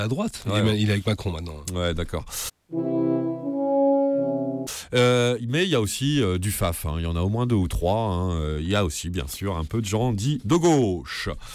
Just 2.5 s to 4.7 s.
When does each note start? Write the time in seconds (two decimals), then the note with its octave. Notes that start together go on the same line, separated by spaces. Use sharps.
2.72 C3 E3 E4
3.42 C#4
4.14 C3 E3